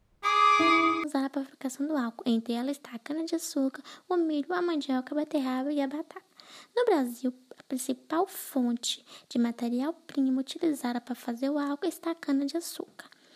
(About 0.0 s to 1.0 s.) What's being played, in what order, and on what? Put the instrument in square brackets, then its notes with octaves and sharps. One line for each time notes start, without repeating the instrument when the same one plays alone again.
[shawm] G#4 [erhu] D6 [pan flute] D#6
[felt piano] E4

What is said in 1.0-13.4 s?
usadas para a fabricação do álcool. Entre elas está a cana-de-açúcar, o milho, a mandioca, a beterraba e a batata. No Brasil, a principal fonte de material-primo utilizada para fazer o álcool está a cana-de-açúcar.